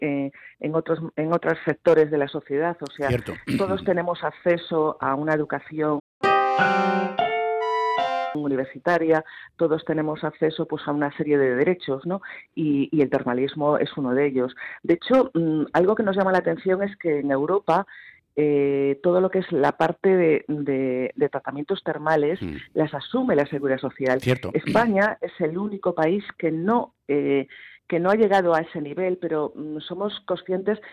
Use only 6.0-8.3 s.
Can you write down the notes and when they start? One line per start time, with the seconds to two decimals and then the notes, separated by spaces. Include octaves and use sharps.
6.23 C4 G4 D#5
6.59 F#3 G3 F#6
7.19 A4 F5
7.61 B5
7.98 C4 F5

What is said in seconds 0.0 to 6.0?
eh, en otros en otros sectores de la sociedad, o sea, Cierto. todos tenemos acceso a una educación